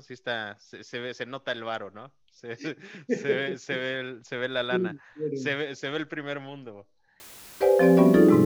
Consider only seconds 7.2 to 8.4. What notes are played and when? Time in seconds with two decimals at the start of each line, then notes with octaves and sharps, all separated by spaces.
7.61 G4 B4 C5 D5 F#5 G#5
7.79 F3 C4 G4 D5 G#5
7.97 G3 B3 C#4 F#4 D5 E5
8.14 D#4 F4 G#4 A4 D5
8.28 G#2 C3 G#3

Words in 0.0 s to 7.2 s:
Sí está, se, se ve, se nota el varo, ¿no? Se, se ve, se ve, el- se ve la lana, se ve, se ve el primer mundo.